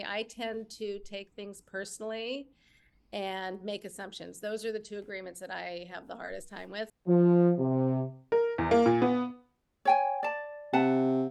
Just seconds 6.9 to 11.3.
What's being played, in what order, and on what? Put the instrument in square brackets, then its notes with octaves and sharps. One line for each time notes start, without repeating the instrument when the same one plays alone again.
[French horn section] F3
C3
[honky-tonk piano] A#4
E2
A#3
A#2
B3
[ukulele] C#5 G5 G#5
D5 A5
[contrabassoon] C3 [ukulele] B4 F#5 A5